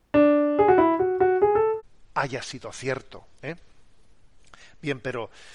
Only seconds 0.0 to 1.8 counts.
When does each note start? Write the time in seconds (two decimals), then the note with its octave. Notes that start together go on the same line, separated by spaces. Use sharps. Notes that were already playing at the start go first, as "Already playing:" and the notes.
0.14 D4
0.59 G#4
0.68 F#4
0.78 E4
0.99 F#4
1.20 F#4
1.42 G#4
1.55 A4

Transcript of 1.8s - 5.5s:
haya sido cierto. ¿eh? Bien, pero